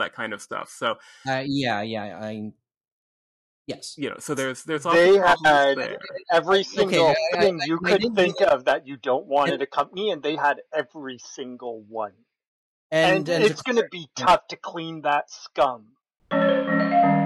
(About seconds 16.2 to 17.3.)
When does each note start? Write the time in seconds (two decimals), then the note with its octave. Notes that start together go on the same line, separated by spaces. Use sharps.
16.31 F3 G#3 C#4 C#5
16.42 C#5
16.49 C5
16.68 F3 G#3 C#4
16.80 D#5
16.91 F5
17.03 D#3 G3 C#4